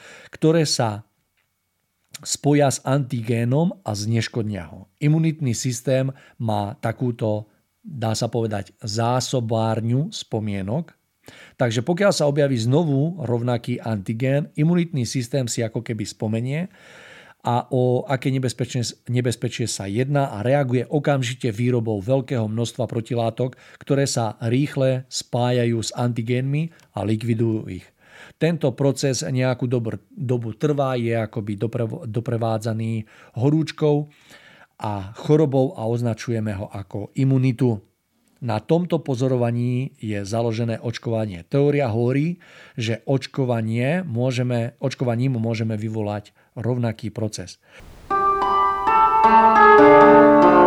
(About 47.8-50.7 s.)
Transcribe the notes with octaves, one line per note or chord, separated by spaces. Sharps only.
G4
B5
A4
A3
G#4
D3
A3
F3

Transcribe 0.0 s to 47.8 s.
ktoré sa spoja s antigénom a zneškodnia ho. Imunitný systém má takúto, dá sa povedať, zásobárňu spomienok, Takže pokiaľ sa objaví znovu rovnaký antigén, imunitný systém si ako keby spomenie a o aké nebezpečie, nebezpečie sa jedná a reaguje okamžite výrobou veľkého množstva protilátok, ktoré sa rýchle spájajú s antigénmi a likvidujú ich. Tento proces nejakú dobu, dobu trvá, je akoby doprevádzaný horúčkou a chorobou a označujeme ho ako imunitu. Na tomto pozorovaní je založené očkovanie. Teória hovorí, že očkovanie môžeme, očkovaním môžeme vyvolať rovnaký proces.